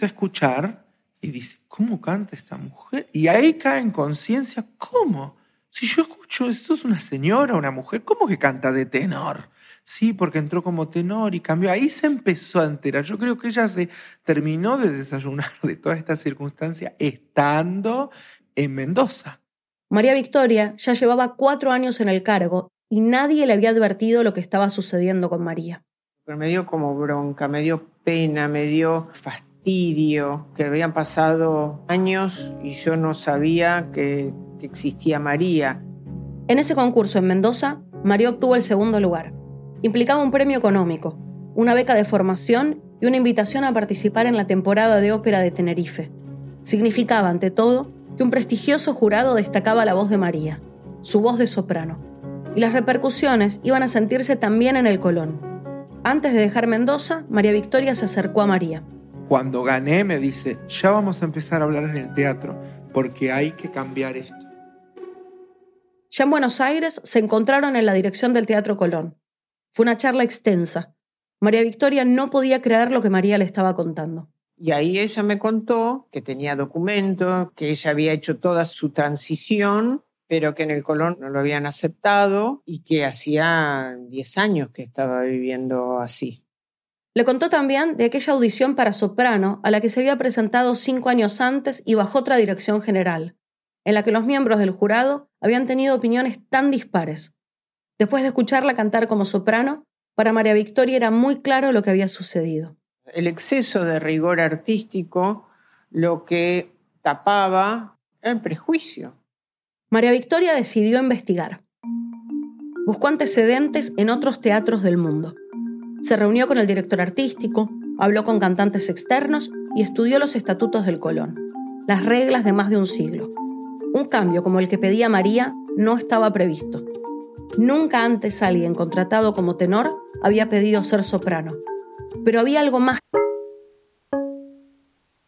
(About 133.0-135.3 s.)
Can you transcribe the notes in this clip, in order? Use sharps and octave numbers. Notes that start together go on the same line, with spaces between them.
E4 G#4 C#5 A#5 E6 C7
C#4 C#5